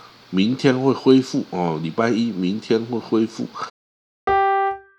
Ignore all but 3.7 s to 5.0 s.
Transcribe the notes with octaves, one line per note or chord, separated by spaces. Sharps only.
G4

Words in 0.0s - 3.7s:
明天会恢复哦，礼拜一明天会恢复，